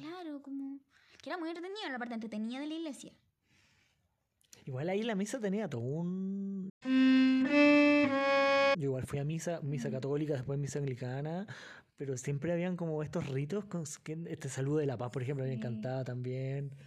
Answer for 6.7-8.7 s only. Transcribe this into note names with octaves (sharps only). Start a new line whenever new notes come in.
C4
D4
C#4